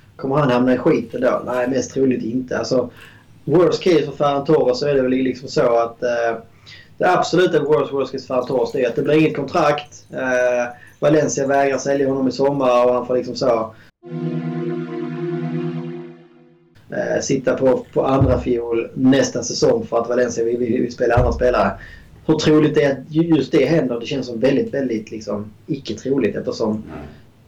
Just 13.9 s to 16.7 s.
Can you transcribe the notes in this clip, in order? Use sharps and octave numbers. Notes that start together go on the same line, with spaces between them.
D#3 E3 B3 F4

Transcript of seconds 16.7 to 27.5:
eh, sitta på, på andra fiol nästa säsong för att Valencia vill, vill, vill spela andra spelare. Hur troligt det är att just det händer, det känns som väldigt, väldigt liksom icke troligt eftersom mm